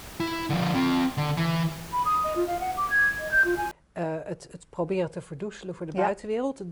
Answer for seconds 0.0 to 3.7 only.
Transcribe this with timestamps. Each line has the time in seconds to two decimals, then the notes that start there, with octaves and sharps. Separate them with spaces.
0.20 E4
0.50 D3 F3
0.74 C4 F4
1.17 D3
1.37 E3
1.92 B5
2.05 D#6
2.24 D#5
2.36 F4
2.47 F5
2.60 F#5
2.77 D6
2.90 G#6
3.19 D#5
3.31 G6
3.45 F4
3.57 G#5